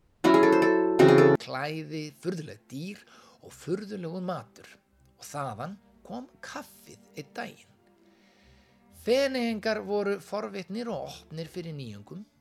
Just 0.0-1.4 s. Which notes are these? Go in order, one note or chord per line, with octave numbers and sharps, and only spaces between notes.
F#3 C#4 E4 F#4
G#4
A4
C5
A4
C#3 E3 C4 F#4
G#4
A4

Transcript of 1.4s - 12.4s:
klæði, furðuleg dýr og furðulegun matur. Og þaðan kom kaffið einn daginn. Feneyingar voru forvitnir og opnir fyrir nýjungum.